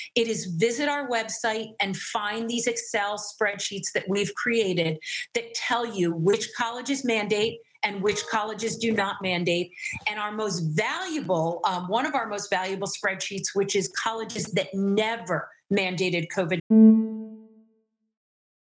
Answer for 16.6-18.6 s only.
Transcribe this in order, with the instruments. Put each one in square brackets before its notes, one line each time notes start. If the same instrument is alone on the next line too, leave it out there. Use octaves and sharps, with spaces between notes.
[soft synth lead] A3